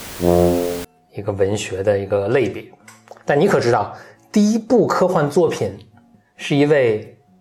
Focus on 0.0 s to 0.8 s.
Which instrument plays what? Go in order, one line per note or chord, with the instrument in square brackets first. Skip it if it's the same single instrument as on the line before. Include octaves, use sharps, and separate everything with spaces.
[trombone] F2